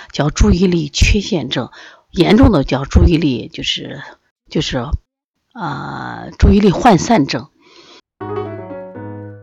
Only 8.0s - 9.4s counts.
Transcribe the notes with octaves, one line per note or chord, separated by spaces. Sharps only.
G#2 F#4
G#4
F#4
E4
F#3
C#4
G#2 B3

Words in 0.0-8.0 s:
叫注意力缺陷症，严重的叫注意力就是。就是，啊，注意力涣散症。